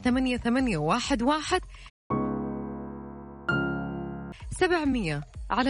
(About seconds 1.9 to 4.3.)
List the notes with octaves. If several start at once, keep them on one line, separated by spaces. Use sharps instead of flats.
C#2 C#3 G#3 B3 D#4 C#6
C#2 C#3 F3 F6